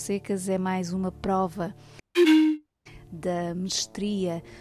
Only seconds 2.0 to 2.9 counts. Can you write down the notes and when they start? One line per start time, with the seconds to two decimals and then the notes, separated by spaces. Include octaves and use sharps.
2.16 F4
2.26 D#4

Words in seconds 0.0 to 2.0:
secas é mais uma prova